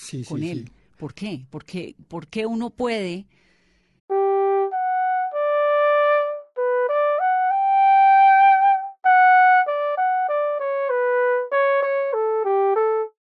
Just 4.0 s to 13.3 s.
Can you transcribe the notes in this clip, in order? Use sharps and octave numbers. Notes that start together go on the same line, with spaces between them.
G4
F#5
D5
B4
D5
F#5
G5
F#5
D5
F#5
D5
C#5
B4
C#5
C#5
A4
G4
A4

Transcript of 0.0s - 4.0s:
con él. ¿Por qué? Porque, ¿Por qué uno puede